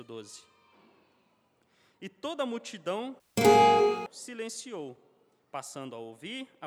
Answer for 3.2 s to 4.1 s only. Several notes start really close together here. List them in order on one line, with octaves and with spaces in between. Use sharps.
A#3 F#3 G#4